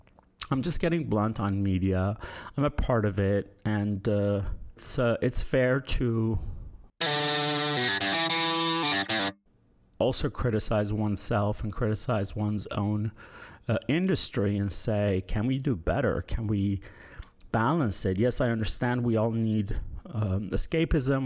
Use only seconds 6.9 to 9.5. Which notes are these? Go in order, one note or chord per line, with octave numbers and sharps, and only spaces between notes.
E3
D3
B2
G2
G2
E3
E3
D3
G2
A2
G2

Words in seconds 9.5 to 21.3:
also criticize oneself and criticize one's own uh, industry and say, can we do better? Can we balance it? Yes, I understand we all need um, escapism.